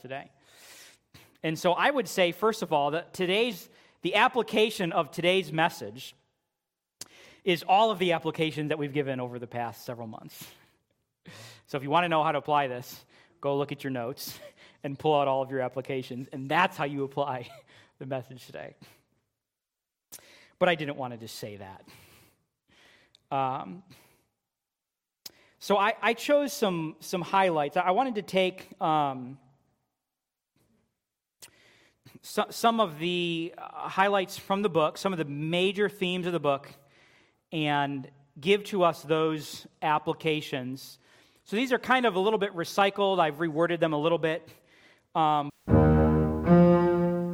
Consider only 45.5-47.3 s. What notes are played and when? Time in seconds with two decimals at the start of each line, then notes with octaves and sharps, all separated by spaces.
45.67 D#2
46.46 F3